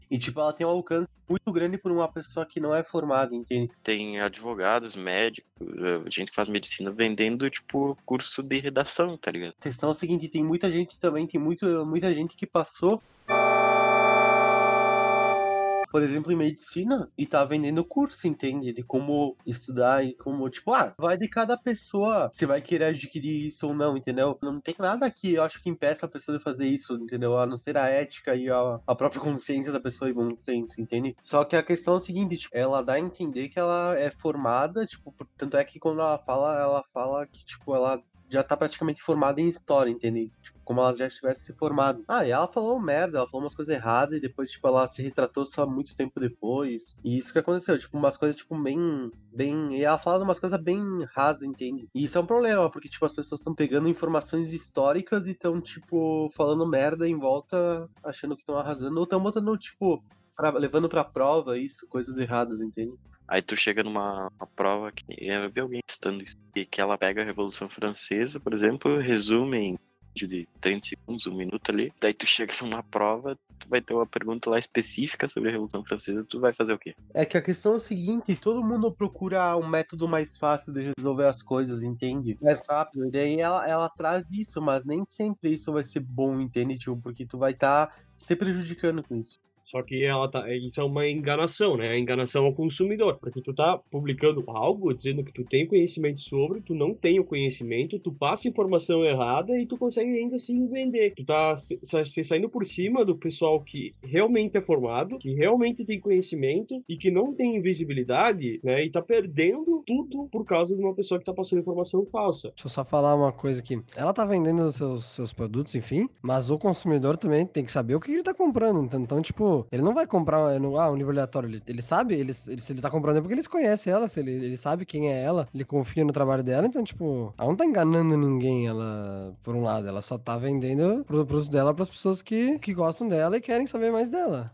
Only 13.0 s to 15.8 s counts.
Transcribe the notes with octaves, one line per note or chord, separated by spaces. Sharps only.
B2 A3 G4 D5 G5 D6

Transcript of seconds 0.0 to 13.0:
E, tipo, ela tem um alcance muito grande por uma pessoa que não é formada, entende? Tem advogados, médicos, eh, gente que faz medicina vendendo, tipo, curso de redação, tá ligado? A questão é a seguinte, tem muita gente também, tem muito, muita gente que passou,